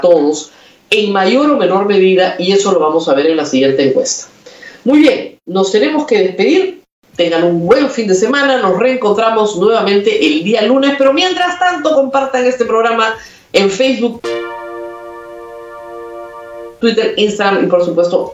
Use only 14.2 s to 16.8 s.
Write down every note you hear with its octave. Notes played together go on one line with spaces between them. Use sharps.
F4 A#4 D5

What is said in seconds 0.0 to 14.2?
todos en mayor o menor medida y eso lo vamos a ver en la siguiente encuesta. Muy bien, nos tenemos que despedir. Tengan un buen fin de semana, nos reencontramos nuevamente el día lunes, pero mientras tanto compartan este programa en Facebook,